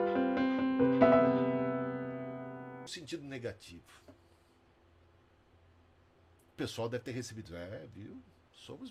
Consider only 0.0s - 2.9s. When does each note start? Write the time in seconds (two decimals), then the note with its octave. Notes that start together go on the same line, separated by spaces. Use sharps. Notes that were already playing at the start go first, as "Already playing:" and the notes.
Already playing: G3 F4 B4
0.15 C4
0.37 C4
0.59 C4
0.79 C3 B4
1.01 B3 E5
1.12 E5
1.24 C3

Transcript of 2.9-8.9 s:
sentido negativo. O pessoal deve ter recebido, é, viu? Somos